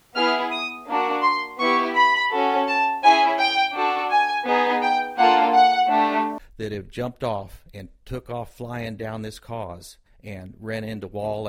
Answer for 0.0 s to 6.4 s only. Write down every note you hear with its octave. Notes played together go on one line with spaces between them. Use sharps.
B3 E4 G#4 F6
D#6
A#3 D4 F#4
C6
B3 E4 G4 C#6
B5
C#4 F#4 A4
A5
C#4 E4 G#4 G#5
G5
D4 F#4 A4
G#5
B3 D#4 G#4
G5
A#3 D4 F4 A4 F#5
F#5
A3 D4 G4